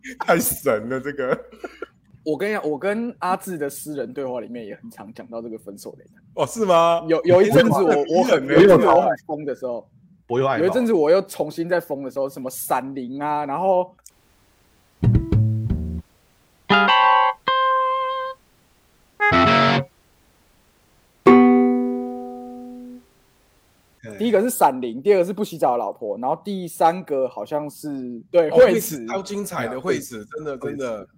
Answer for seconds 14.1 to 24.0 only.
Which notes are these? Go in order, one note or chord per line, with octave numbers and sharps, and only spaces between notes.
A#2 G3
E4
A2
D#2 F3
G3 G#4 F5
C5 C#5 G5 A5 B5
C5
G#4
F2 E5
C#3 A#3
B3 G4